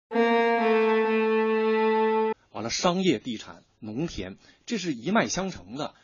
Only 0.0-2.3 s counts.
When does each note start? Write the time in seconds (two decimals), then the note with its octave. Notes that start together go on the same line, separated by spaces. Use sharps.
0.12 A#3
0.60 A3
1.07 A3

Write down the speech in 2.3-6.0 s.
完了商业地产、农田，这是一脉相承的。